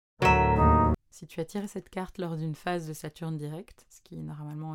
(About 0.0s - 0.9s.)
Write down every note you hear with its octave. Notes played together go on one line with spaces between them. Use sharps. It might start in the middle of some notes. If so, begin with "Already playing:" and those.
D2 A2 F#3 A3 A#4 E5
D#2 D#4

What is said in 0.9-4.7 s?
Si tu as tiré cette carte lors d'une phase de Saturne direct, ce qui normalement